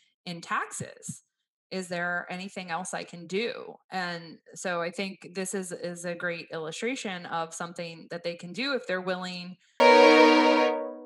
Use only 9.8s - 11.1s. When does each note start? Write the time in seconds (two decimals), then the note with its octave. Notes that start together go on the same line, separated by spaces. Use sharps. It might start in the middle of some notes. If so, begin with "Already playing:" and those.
Already playing: B3 D#4 A#4 C#5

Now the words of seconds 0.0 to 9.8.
in taxes. Is there anything else I can do?" And so I think this is is a great illustration of something that they can do if they're willing